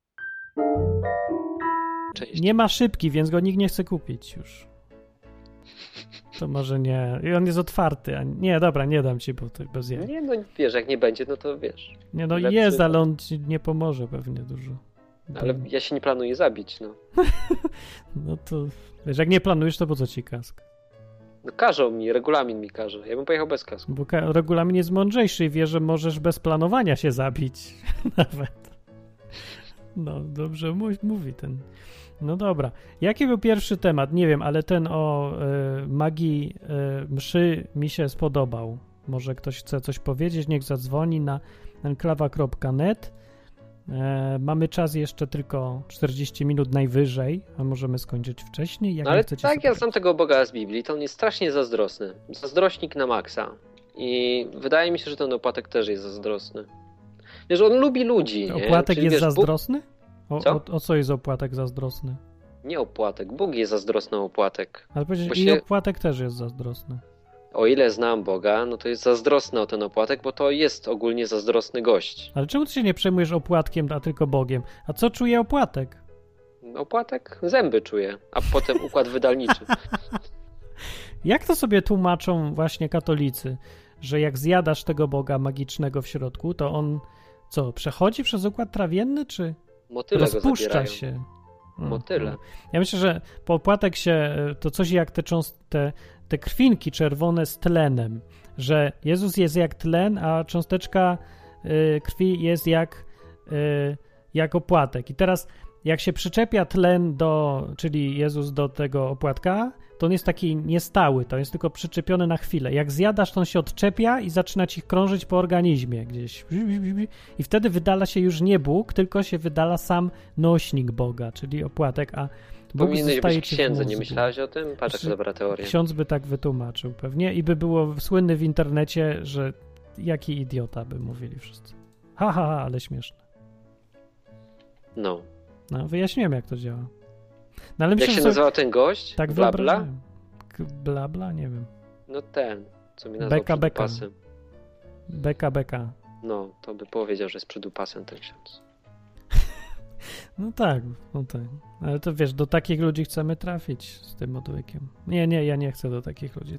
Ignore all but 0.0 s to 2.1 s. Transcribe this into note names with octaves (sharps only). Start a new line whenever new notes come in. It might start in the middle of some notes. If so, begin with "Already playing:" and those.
G6
D4 D#4 G#4 A4 D#5 F5
G#1 F#2 F#3 A4
B4 D5 E5 F5 A#6
D#4 E4 F#4
E4 B5 E6 G#6 A#6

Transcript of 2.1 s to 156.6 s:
części. Nie ma szybki, więc go nikt nie chce kupić już. To może nie. I on jest otwarty. A nie, dobra, nie dam ci, bo to bez jaj. Nie, no wiesz, jak nie będzie, no to wiesz. Nie, no lepszy jest, ale on ci nie pomoże pewnie dużo. Ale ja się nie planuję zabić, no. No to. Wiesz, jak nie planujesz, to po co ci kask? No każą mi, regulamin mi każe. Ja bym pojechał bez kasku. Bo ka- regulamin jest mądrzejszy i wie, że możesz bez planowania się zabić. Nawet. No, dobrze mówi ten. No dobra. Jaki był pierwszy temat? Nie wiem, ale ten o e, magii e, mszy mi się spodobał. Może ktoś chce coś powiedzieć, niech zadzwoni na enklawa.net. E, mamy czas jeszcze tylko 40 minut najwyżej, a możemy skończyć wcześniej. Jak No ale tak, sobie- ja znam tego Boga z Biblii, to on jest strasznie zazdrosny. Zazdrośnik na maksa. I wydaje mi się, że ten opłatek też jest zazdrosny. Wiesz, on lubi ludzi, nie? Opłatek Czyli, jest wiesz, zazdrosny? O Co? o, o co jest opłatek zazdrosny? Nie opłatek, Bóg jest zazdrosny opłatek. Ale Bo powiedzieć, i się- opłatek też jest zazdrosny. O ile znam Boga, no to jest zazdrosny o ten opłatek, bo to jest ogólnie zazdrosny gość. Ale czemu ty się nie przejmujesz opłatkiem, a tylko Bogiem? A co czuje opłatek? Opłatek zęby czuje, a potem układ wydalniczy. Jak to sobie tłumaczą właśnie katolicy, że jak zjadasz tego Boga magicznego w środku, to on co, przechodzi przez układ trawienny, czy Motyle rozpuszcza się? Mm, Motyle. mm. Ja myślę, że po opłatek się to coś jak te, te, te krwinki czerwone z tlenem, że Jezus jest jak tlen, a cząsteczka y, krwi jest jak, y, jak opłatek. I teraz jak się przyczepia tlen do, czyli Jezus do tego opłatka, to on jest taki niestały, to jest tylko przyczepiony na chwilę. Jak zjadasz, to on się odczepia i zaczyna ci krążyć po organizmie gdzieś. I wtedy wydala się już nie Bóg, tylko się wydala sam nośnik Boga, czyli opłatek, a Bóg Powinieneś zostaje być księdzem, nie myślałeś o tym? Patrz, jaka dobra teoria. Ksiądz by tak wytłumaczył pewnie i by było słynny w internecie, że jaki idiota by mówili wszyscy. Ha, ha, ha, ale śmieszne. No. No, wyjaśniłem, jak to działa. No, ale Jak myślę, się że sobie nazywał ten gość? tak Bla, bla? wyobrażałem. K- Bla, nie wiem. No ten, co mi nazwał Beka, beka. Beka, beka. No, to by powiedział, że jest przydupasem ten ksiądz. No tak, no tak. Ale to wiesz, do takich ludzi chcemy trafić z tym odwykiem. Nie, nie, ja nie chcę do takich ludzi